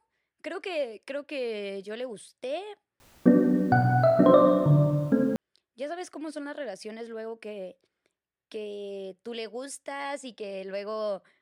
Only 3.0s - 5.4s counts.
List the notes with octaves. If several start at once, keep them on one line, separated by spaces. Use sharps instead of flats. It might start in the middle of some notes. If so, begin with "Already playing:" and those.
F#3 B3 D4
B2 F#5
E5
F#3 B3 D4
C5
D5
D3
A3 C4